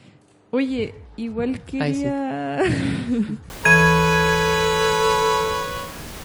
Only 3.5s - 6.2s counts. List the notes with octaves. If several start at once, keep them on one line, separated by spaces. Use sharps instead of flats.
D2 E3 A4 B4 C#5 B5 G#6 D#7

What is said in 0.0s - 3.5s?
Oye, igual Ay, sí. quería...